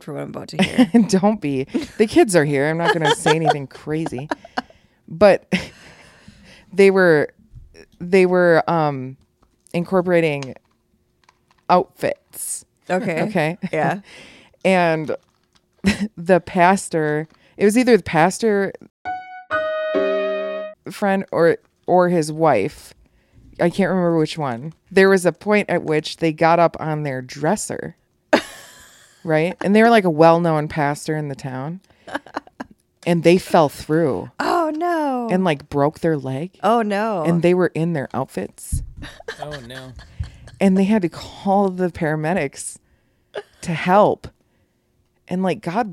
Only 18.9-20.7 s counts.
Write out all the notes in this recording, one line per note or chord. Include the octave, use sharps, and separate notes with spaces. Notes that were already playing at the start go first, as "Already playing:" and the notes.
F#5
D#5 D#6 F#6
G3 C#4